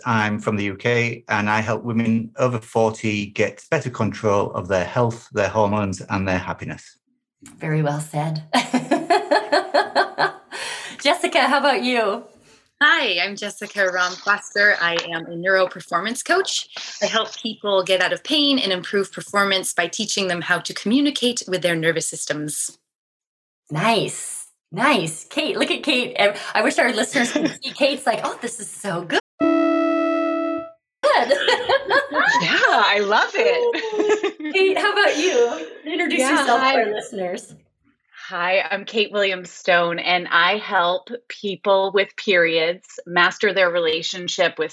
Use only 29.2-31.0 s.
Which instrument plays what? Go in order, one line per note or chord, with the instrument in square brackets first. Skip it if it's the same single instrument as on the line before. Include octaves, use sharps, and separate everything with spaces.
[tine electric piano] D4 E4 [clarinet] E5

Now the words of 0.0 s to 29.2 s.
I'm from the UK and I help women over 40 get better control of their health, their hormones, and their happiness. Very well said. Jessica, how about you? Hi, I'm Jessica Raaum Foster. I am a neuro performance coach. I help people get out of pain and improve performance by teaching them how to communicate with their nervous systems. Nice. Nice. Kate, look at Kate. I wish our listeners could see Kate's like, oh, this is so good.